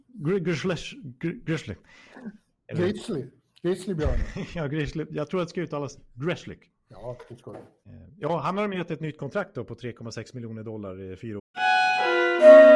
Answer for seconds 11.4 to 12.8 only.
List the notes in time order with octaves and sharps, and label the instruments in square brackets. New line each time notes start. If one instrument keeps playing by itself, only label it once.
[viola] F#5 G#5
F4 B4
[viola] B3 C#4 [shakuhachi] D#5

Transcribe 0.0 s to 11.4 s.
Grizzly. Grizzlybjörnen. ja, Grizzly. Jag tror att det ska uttalas Greshlik. Ja, det ska det. Ja, han har de gett ett nytt kontrakt då på 3,6 miljoner dollar i fyra